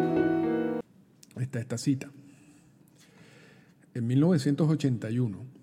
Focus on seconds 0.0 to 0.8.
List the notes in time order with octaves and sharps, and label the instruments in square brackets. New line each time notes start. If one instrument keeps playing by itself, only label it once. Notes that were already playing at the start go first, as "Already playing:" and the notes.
Already playing: [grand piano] E3 F#4 [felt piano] B3 D#4
[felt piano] E4
[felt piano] D#4 [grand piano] F#4
[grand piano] A#3